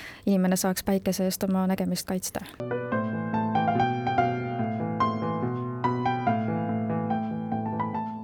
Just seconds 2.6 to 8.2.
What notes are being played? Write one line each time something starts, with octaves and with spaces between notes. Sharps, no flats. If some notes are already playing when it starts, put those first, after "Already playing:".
Already playing: B2 D5
B4
A2 C5
E3
A2 A5
E3 G5
F5
B2 G5
G5
B2 F5
A2
E3
A2 C6
E3
B2
B2 B5
G5
A2 F5
E3
A2
E3
A2 G5
E3
A2 G5
A5
E3
B5
A2 A5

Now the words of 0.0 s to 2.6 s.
inimene saaks päikese eest oma nägemist kaitsta?